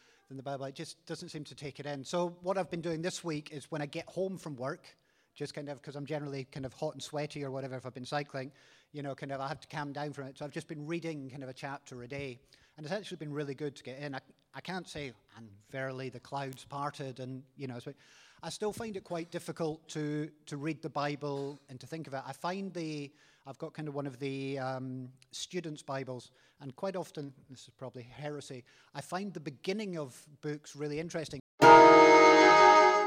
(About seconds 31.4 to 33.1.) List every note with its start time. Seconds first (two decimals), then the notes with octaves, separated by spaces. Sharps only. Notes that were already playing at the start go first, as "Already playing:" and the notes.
31.62 D#3 F#3 D#4 E4 G#4 A#4